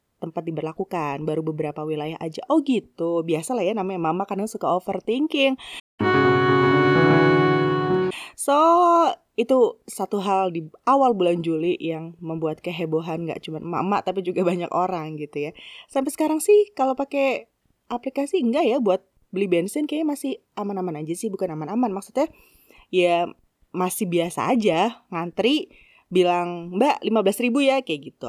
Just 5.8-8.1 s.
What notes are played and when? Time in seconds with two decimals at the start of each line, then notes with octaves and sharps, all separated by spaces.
6.00 G#2 F#4
6.14 C#3
6.25 B2
6.48 C#3
6.63 C#3
6.71 D3
6.95 E3
7.03 D3
7.10 E3
7.90 F#3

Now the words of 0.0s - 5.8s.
tempat diberlakukan. Baru beberapa wilayah aja. Oh gitu. Biasa lah ya namanya mama karena suka overthinking.